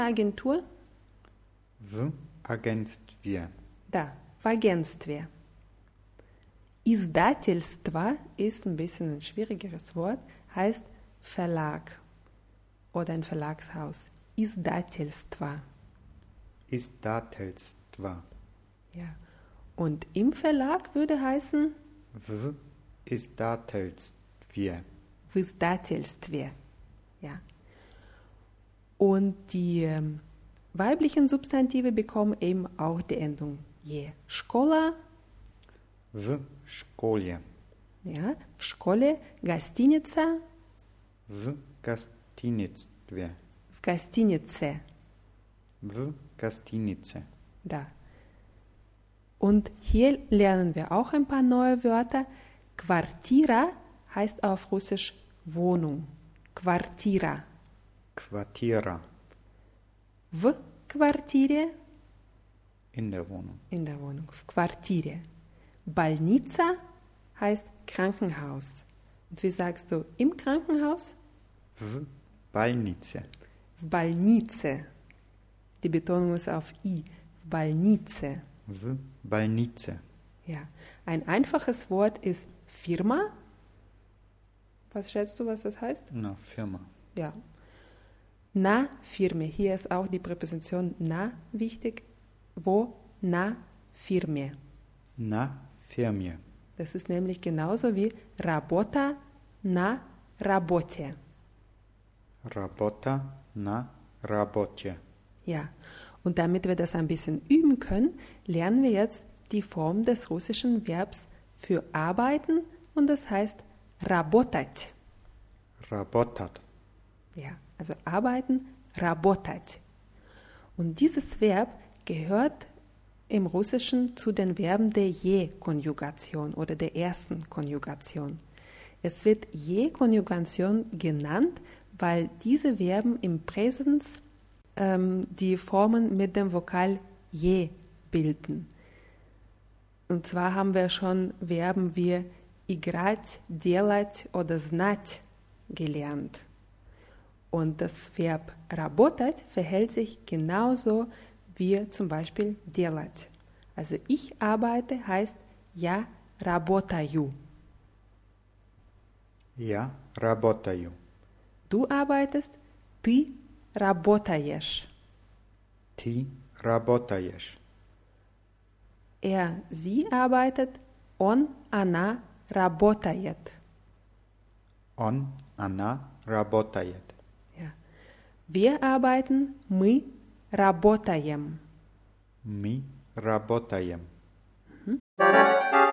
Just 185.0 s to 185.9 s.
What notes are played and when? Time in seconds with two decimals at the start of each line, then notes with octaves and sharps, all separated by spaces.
185.20 F3 G3 G4 C#5 D5
185.32 G3 A3 C#4 G4 C#5 D5
185.45 F#5
185.60 G5
185.72 C#4 G4 G#4 F5 A5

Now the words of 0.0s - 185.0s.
Agentur? W агентстве. Da, в агентстве. Издательство ist ein bisschen ein schwierigeres Wort, heißt Verlag oder ein Verlagshaus. Издательство. Издательство. Ja. Und im Verlag würde heißen В издательстве. в издательстве. Ja. Und die ähm, weiblichen Substantive bekommen eben auch die Endung je. Школа, В школе. ja, в школе, гостиница, В гостиницстве. в гостинице. В гостинице. Da. Und hier lernen wir auch ein paar neue Wörter. Quartira heißt auf Russisch Wohnung. Quartira. Квартира. В квартире In der Wohnung. in der Wohnung. В квартире. Больница heißt Krankenhaus. Und wie sagst du im Krankenhaus? В больнице. В больнице. Die Betonung ist auf I. В больнице. В больнице. Ja. Ein einfaches Wort ist Firma. Was schätzt du, was das heißt? Na, Firma. Ja. Na Firme. Hier ist auch die Präposition na wichtig. Wo? Na Firme. На ферме. Das ist nämlich genauso wie Работа на работе. Работа на работе. Ja. Und damit wir das ein bisschen üben können, lernen wir jetzt die Form des russischen Verbs für arbeiten und das heißt работать. Работать. Ja, also arbeiten, работать. Und dieses Verb gehört im Russischen zu den Verben der Je-Konjugation oder der ersten Konjugation. Es wird Je-Konjugation genannt, weil diese Verben im Präsens ähm, die Formen mit dem Vokal Je bilden. Und zwar haben wir schon Verben wie играть, делать oder знать gelernt. Und das Verb работать verhält sich genauso wie zum Beispiel делать. Also ich arbeite heißt я работаю. Я работаю. Du arbeitest, ты работаешь. Ты работаешь. Er, sie arbeitet, он, она работает. Он, она работает. Ja. Wir arbeiten, мы работаем. Мы работаем.